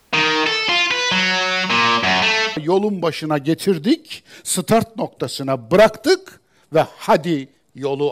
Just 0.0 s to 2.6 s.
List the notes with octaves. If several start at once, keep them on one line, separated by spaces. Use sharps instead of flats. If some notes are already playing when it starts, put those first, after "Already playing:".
D#3
A4
F4
B4
F#3
A#2
F#2
A3